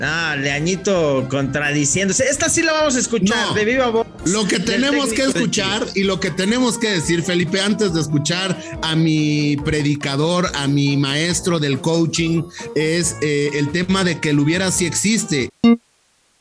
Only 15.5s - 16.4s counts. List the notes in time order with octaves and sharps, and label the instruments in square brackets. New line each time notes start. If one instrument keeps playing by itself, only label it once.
[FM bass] A#3